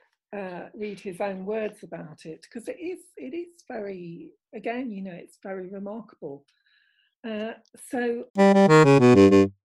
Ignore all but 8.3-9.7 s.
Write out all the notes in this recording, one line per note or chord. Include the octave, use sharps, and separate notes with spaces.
G3
G3
D#3
C#3
B2
G2
G2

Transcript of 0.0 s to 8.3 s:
uh, read his own words about it because it is it is very again, you know, it's very remarkable. Uh, so